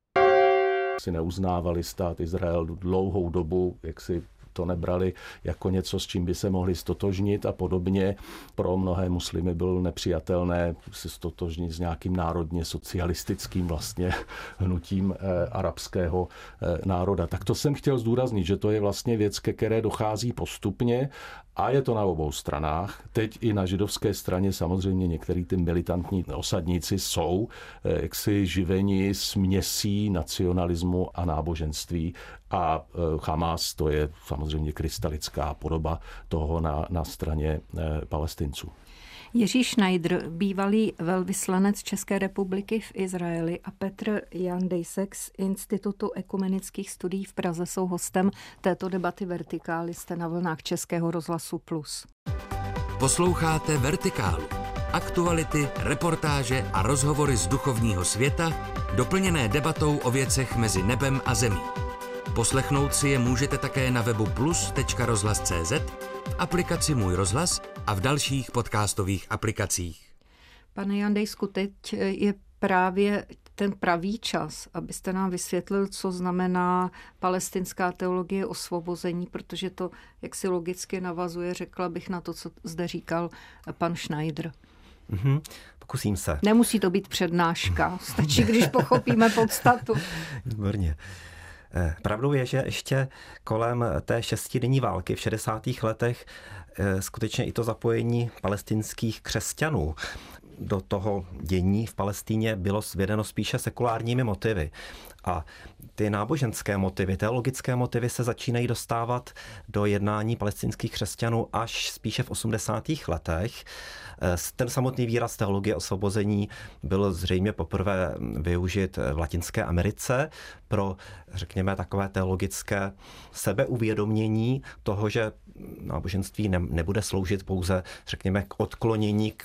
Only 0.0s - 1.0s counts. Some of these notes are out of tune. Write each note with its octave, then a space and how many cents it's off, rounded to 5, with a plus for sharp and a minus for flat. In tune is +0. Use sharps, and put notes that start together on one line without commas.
G4 -35 C#5 -45 F5 +0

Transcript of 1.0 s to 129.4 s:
si neuznávali stát Izrael dlouhou dobu, jak si to nebrali jako něco, s čím by se mohli stotožnit a podobně. Pro mnohé muslimy bylo nepřijatelné se stotožnit s nějakým národně socialistickým vlastně hnutím eh, arabského eh, národa. Tak to jsem chtěl zdůraznit, že to je vlastně věc, ke které dochází postupně a je to na obou stranách. Teď i na židovské straně samozřejmě některý ty militantní osadníci jsou eh, jaksi živeni směsí nacionalismu a náboženství a eh, Hamas to je samozřejmě krystalická podoba toho na, na straně eh, palestinců. Jiří Schneider, bývalý velvyslanec České republiky v Izraeli a Petr Jan Dejsek z Institutu ekumenických studií v Praze jsou hostem této debaty Vertikály. Jste na vlnách Českého rozhlasu Plus. Posloucháte Vertikálu. Aktuality, reportáže a rozhovory z duchovního světa, doplněné debatou o věcech mezi nebem a zemí. Poslechnout si je můžete také na webu plus.rozhlas.cz, v aplikaci Můj rozhlas a v dalších podcastových aplikacích. Pane Jandejsku, teď je právě ten pravý čas, abyste nám vysvětlil, co znamená palestinská teologie osvobození, protože to jak si logicky navazuje, řekla bych na to, co zde říkal pan Schneider. Mm-hmm. Pokusím se. Nemusí to být přednáška, stačí, když pochopíme podstatu. Výborně. Pravdou je, že ještě kolem té šestidenní války v 60. letech eh, skutečně i to zapojení palestinských křesťanů do toho dění v Palestíně bylo svědeno spíše sekulárními motivy. A ty náboženské motivy, teologické motivy se začínají dostávat do jednání palestinských křesťanů až spíše v 80. letech. Eh, ten samotný výraz teologie osvobození byl zřejmě poprvé využit v Latinské Americe pro, řekněme, takové teologické sebeuvědomění toho, že náboženství ne, nebude sloužit pouze, řekněme, k odklonění, k